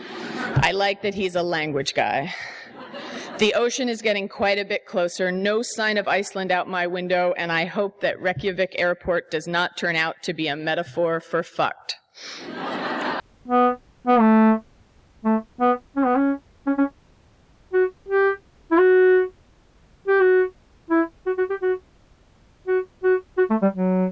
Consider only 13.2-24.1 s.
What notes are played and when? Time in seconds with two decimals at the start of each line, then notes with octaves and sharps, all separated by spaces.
13.48 B3
14.07 B3
14.20 A3
15.25 A3
15.61 B3
15.96 C#4
16.06 B3
16.16 C#4
16.67 C#4
16.78 C#4
17.73 F#4
18.08 G4
18.72 E4
18.79 F#4
20.08 G4
20.20 F#4
20.90 E4
21.26 F#4
21.38 F#4
21.50 G4
21.62 F#4
22.68 F#4
23.03 F#4
23.38 F#4
23.50 A3
23.62 G3
23.73 F#3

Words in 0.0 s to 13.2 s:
I like that he's a language guy. The ocean is getting quite a bit closer. No sign of Iceland out my window, and I hope that Reykjavik Airport does not turn out to be a metaphor for fucked.